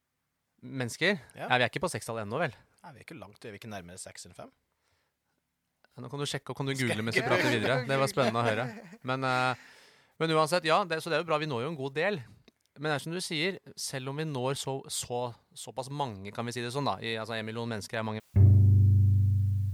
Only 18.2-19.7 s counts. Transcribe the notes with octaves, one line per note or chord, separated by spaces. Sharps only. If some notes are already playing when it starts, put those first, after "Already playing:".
G2 B2